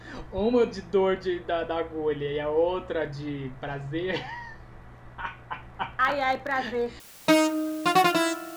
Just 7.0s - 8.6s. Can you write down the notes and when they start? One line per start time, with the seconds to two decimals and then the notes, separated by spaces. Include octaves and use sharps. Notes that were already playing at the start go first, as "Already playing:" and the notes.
7.28 D#4
7.86 F4
7.95 F#4
8.04 F4
8.15 E4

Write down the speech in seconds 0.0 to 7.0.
uma de dor de, da, da agulha e a outra de prazer. Ai, ai, prazer.